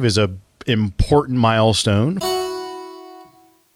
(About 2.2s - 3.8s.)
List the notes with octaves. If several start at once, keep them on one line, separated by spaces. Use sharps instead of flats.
E4 F#4 F#5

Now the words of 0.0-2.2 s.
is a important milestone